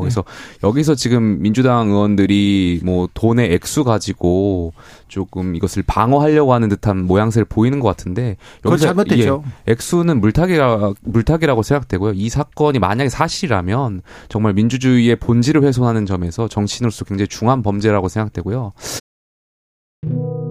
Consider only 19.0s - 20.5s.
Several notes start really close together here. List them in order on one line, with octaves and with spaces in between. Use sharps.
D#3 B2 B3